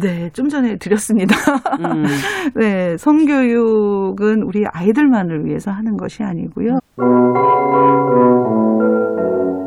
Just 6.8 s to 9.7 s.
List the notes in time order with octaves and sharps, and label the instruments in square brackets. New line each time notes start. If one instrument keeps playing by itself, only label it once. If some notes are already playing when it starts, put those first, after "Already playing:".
[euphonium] B2 [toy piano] G4 B4 F#5 B5
[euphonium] C#3 [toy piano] G4 B4 F#5 B5
[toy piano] G4 B4 F#5 B5
[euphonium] B2 [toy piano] G4 B4 F#5 B5
[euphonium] A2 [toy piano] B4 E5 A5
[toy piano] B4 E5 A5
[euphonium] F#2 [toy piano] B4 E5 A5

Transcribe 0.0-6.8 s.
네, 좀 전에 드렸습니다. 음, 네, 성교육은 우리 아이들만을 위해서 하는 것이 아니고요.